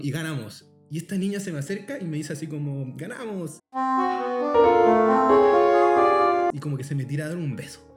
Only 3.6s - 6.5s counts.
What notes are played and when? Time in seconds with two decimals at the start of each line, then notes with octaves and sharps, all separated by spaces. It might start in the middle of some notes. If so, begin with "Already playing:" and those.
3.75 C4
3.98 F#4
4.19 B3
4.41 D4
4.54 A#4
4.63 F4 A4
4.85 A3
5.08 C4
5.29 G#4 C#5
5.52 F4
5.73 G#4
5.96 G4 D5
6.18 F4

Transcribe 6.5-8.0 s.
Y como que se me tira a dar un beso.